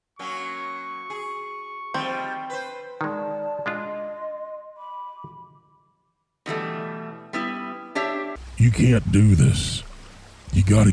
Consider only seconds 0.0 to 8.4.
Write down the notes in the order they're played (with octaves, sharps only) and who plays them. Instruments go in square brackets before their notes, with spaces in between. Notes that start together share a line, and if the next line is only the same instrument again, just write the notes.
[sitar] F#3 A#3 C#4 [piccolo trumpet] C#6
[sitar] G#4
[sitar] D#3 F3 G3 [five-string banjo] C4
[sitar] B4 C5
[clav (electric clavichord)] D#3 G#3 [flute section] D5 A5
[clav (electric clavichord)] G#3 D4 F4 [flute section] D#5 C6
[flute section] B5 D6
[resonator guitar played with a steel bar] B2 E3 G3 A3
G3 B3 E4
D4 G4 C#5 E5